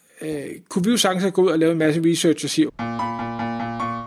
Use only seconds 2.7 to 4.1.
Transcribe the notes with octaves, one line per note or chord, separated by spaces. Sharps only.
A#2
A#2 B5
A#2
A#2
A#2
A#2 C#6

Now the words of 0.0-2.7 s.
øh, kunne vi jo sagtens have gået ud og lavet en masse research og sige,